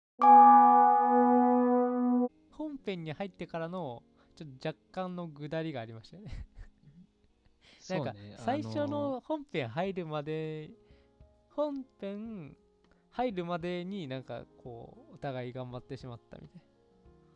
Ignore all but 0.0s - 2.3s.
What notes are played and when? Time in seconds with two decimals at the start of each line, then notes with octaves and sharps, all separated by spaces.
0.22 B3 G#5 D6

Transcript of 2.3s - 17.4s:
本編に入ってからの、ちょっと若干の下りがありましたよね。なんか最初の本編入るまで、本編入るまでになんかこう、お互い頑張ってしまったみたい